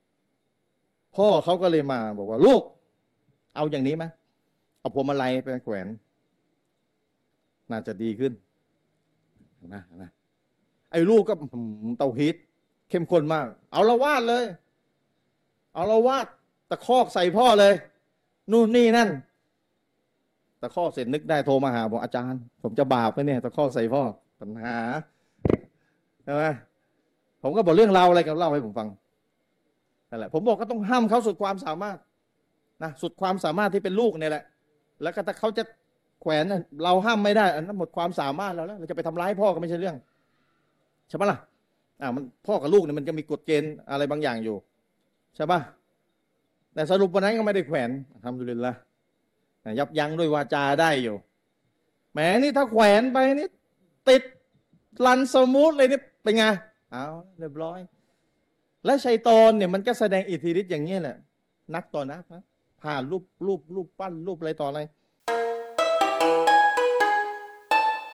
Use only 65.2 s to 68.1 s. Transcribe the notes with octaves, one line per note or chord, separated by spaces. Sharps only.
A#3
E5
G4
E3
G#5
B4
G#4
A5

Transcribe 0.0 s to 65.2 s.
พ่อเขาก็เลยมาบอกว่าลูกเอาอย่างนี้ไหมเอาพวงมาลัยไปแขวนน่าจะดีขึ้นนะนะไอ้ลูกก็เตาฮีตเข้มข้นมาก เอาละวาดเลยเอาละวาดตะคอกใส่พ่อเลยนู่นนี่นั่นตะคอกเสร็จนึกได้โทรมาหาบอกอาจารย์ ผมจะบาปไหมเนี่ยตะคอกใส่พ่อปัญหาใช่ไหมผมก็บอกเรื่องราวอะไรกับเล่าให้ผมฟังนั่นแหละผมบอกก็ต้องห้ามเขาสุดความสามารถนะสุดความสามารถที่เป็นลูกเนี่ยแหละแล้วก็ถ้าเขาจะแขวนเราห้ามไม่ได้อันนั้นหมดความสามารถเราแล้วเราจะไปทำร้ายพ่อก็ไม่ใช่เรื่องใช่ปะล่ะอ่ามันพ่อกับลูกเนี่ยมันจะมีกฎเกณฑ์อะไรบางอย่างอยู่ใช่ปะแต่สรุปวันนั้นก็ไม่ได้แขวนทำดุลินละยับยั้งด้วยวาจาได้อยู่แหมนี่ถ้าแขวนไปนี่ติดลันสมูทเลยนี่เป็นไงเอาเรียบร้อยและชัยตอนเนี่ยมันก็แสดงอิทธิฤทธิ์อย่างนี้แหละนักต่อนักนะผ่านรูปรูปรูปปั้นรูปอะไรต่ออะไร